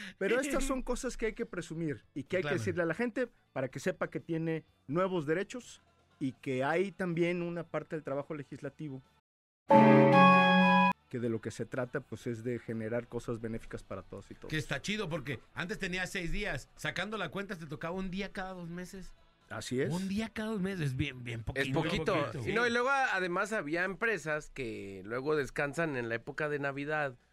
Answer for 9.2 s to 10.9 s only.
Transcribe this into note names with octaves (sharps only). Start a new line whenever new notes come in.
C#3 A3 D#4 G4 C#5 A5
F#3 G#5 C#6
B5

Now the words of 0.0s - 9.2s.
Pero estas son cosas que hay que presumir y que hay Claro. que decirle a la gente para que sepa que tiene nuevos derechos y que hay también una parte del trabajo legislativo